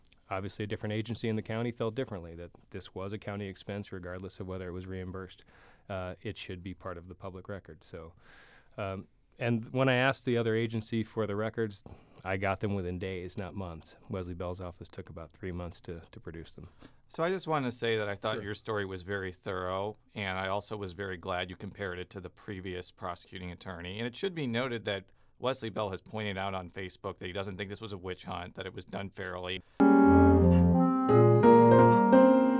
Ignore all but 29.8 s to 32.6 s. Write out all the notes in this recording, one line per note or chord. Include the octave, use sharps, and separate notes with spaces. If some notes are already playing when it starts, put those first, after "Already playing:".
Already playing: G3 G#3 A#3 C#4 G4 G#4
F2
F3
C4
A#2 G#3 G#4
A#2 A#3 A#4
C5
G3 A#3 A#4
C4 C#4 C5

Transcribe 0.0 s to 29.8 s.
obviously, a different agency in the county felt differently that this was a county expense, regardless of whether it was reimbursed. Uh, it should be part of the public record. So, um, and when I asked the other agency for the records, I got them within days, not months. Wesley Bell's office took about three months to, to produce them. So I just want to say that I thought sure. your story was very thorough, and I also was very glad you compared it to the previous prosecuting attorney. And it should be noted that Wesley Bell has pointed out on Facebook that he doesn't think this was a witch hunt, that it was done fairly.